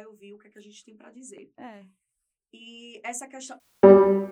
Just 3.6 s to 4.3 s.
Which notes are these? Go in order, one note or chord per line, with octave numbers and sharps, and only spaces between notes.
G3